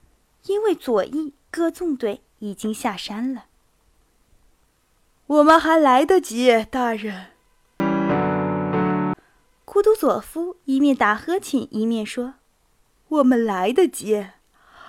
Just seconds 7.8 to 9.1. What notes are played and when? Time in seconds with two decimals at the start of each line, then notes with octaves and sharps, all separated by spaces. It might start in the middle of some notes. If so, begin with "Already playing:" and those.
Already playing: E3 G3 C#4
8.09 F#2 D3 F#3 B3 D4
8.73 D3 F#3 A3